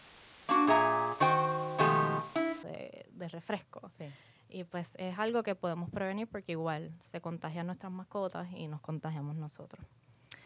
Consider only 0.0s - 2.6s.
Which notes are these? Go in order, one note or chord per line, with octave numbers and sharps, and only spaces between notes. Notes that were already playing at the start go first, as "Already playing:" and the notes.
A#3 D4 F#4
A#2 G#4 E5 A#5
D#3 F#4 C5 G5
B2 D#3 F3 G#3 A3 G4
E4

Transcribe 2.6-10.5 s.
de, refresco. Y pues es algo que podemos prevenir porque igual se contagian nuestras mascotas y nos contagiamos nosotros.